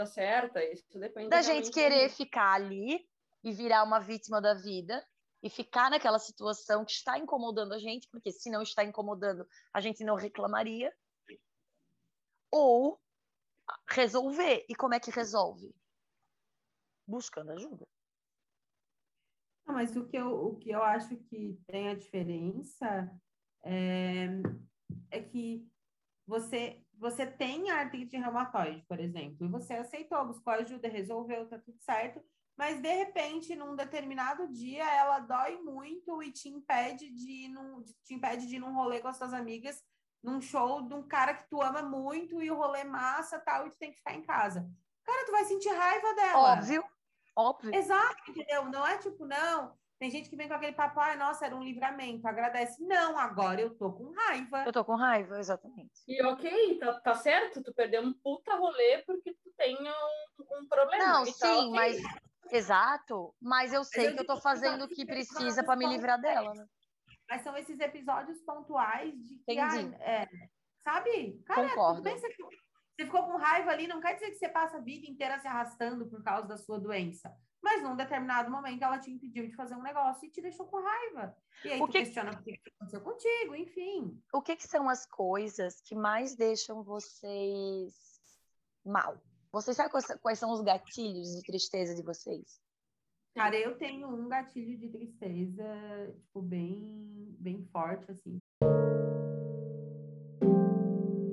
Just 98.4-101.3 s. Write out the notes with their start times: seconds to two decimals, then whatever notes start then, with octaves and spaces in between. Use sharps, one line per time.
98.62 D3 A3 A#4 B4 C#5 D#5
100.41 F3 G3 A3 C4 G4 C5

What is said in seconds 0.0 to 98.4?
certa, isso depende da gente querer ficar ali e virar uma vítima da vida e ficar naquela situação que está incomodando a gente, porque se não está incomodando, a gente não reclamaria ou resolver. E como é que resolve? Buscando ajuda. Não, mas o que, eu, o que eu acho que tem a diferença é, é que você, você tem a artrite reumatoide, por exemplo, e você aceitou, buscou ajuda, resolveu, tá tudo certo, mas de repente, num determinado dia, ela dói muito e te impede de ir num, te impede de ir num rolê com as suas amigas num show de um cara que tu ama muito e o rolê massa tal, e tu tem que ficar em casa. Cara, tu vai sentir raiva dela. Óbvio, óbvio. Exato, entendeu? Não é tipo, não. Tem gente que vem com aquele papo, ai, nossa, era um livramento, agradece. Não, agora eu tô com raiva. Eu tô com raiva, exatamente. E ok, tá, tá certo, tu perdeu um puta rolê porque tu tem um, um problema. Não, sim, tá okay. mas. Exato, mas eu sei mas eu que eu tô fazendo o que precisa para me livrar dela, né? Mas são esses episódios pontuais de que, ai, é, sabe? Cara, Concordo. Bem, você, você ficou com raiva ali, não quer dizer que você passa a vida inteira se arrastando por causa da sua doença. Mas num determinado momento ela te impediu de fazer um negócio e te deixou com raiva. E aí o que... tu questiona o que aconteceu contigo, enfim. O que, que são as coisas que mais deixam vocês mal? Vocês sabem quais são os gatilhos de tristeza de vocês? Cara, eu tenho um gatilho de tristeza, tipo, bem, bem forte, assim,